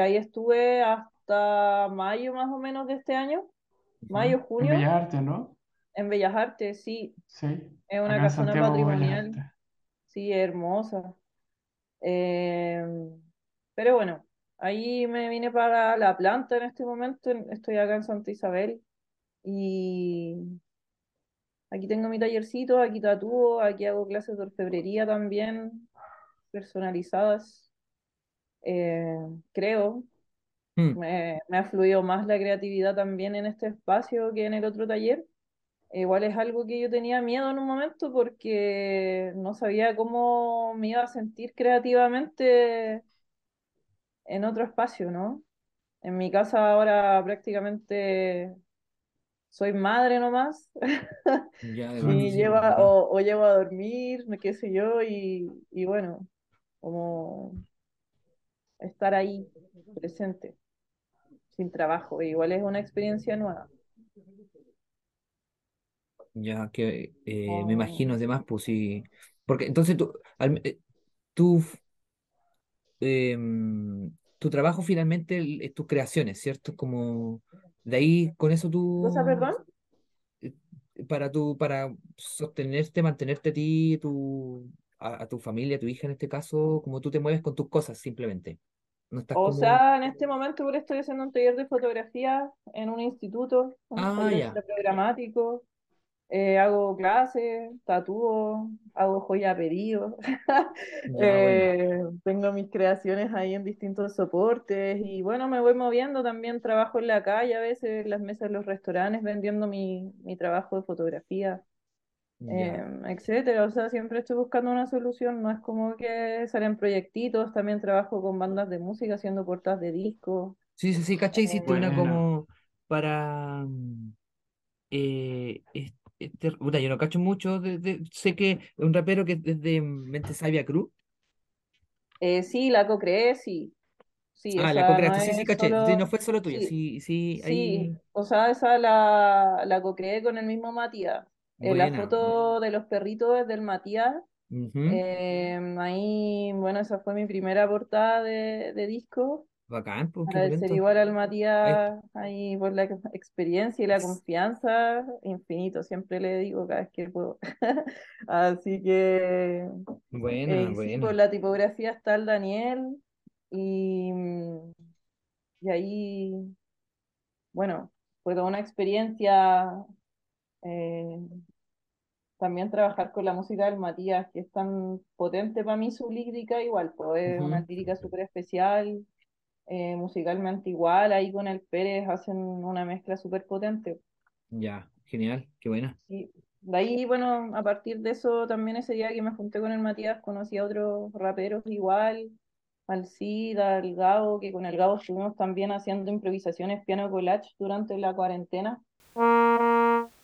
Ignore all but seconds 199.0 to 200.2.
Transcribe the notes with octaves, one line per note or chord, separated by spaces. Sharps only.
A#3
A#3